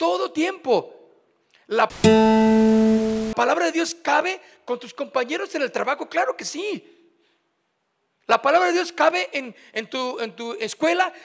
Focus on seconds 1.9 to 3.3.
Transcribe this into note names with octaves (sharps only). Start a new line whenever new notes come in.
A3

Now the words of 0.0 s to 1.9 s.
todo tiempo. La